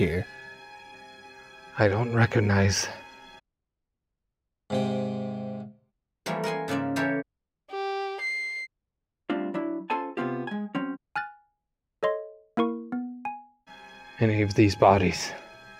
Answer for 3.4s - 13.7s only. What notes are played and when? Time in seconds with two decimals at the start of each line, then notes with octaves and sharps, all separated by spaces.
4.70 G#2 C3 G5
6.26 E3 F3 G3 A3 A#3
6.44 A#4 F#5 G#5 C6
6.68 G#2 C#3 A#3 D5 E5
6.96 E3 E4 G4 A4 A#4 C#5
7.70 G4
8.21 C7
9.30 G3 A3 C4 D4 F4
9.54 F#3 D4 E4
9.90 C#4 F4 A4 C5 G#5 A5
10.17 C3 B3 C4 F4 G4
10.47 G#3 G#5
10.75 F#3 C4 C#4
11.16 G#5 F6 F#6 A6
12.03 A4 C#5 D#5 C6
12.57 A#3 E4 A#4 C#6
12.92 B3
13.25 G#5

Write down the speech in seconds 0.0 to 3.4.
here. I don't recognize